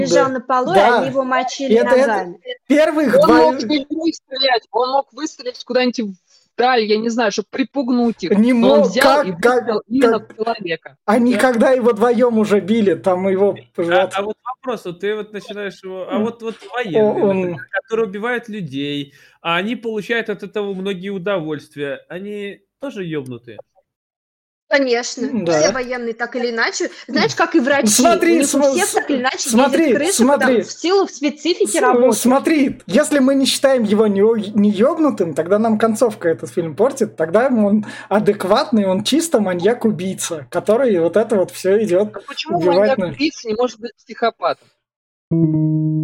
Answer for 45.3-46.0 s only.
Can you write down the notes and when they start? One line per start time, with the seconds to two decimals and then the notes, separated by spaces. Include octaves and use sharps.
45.31 E3 E4
45.43 D#3 D#4
45.54 D#3 D#4